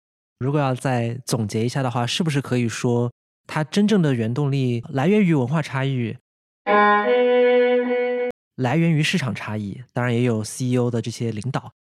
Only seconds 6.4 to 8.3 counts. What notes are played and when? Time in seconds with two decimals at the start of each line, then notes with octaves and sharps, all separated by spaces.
6.66 G#3
7.05 B3
7.85 B3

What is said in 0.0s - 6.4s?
如果要再总结一下的话，是不是可以说，它真正的原动力来源于文化差异，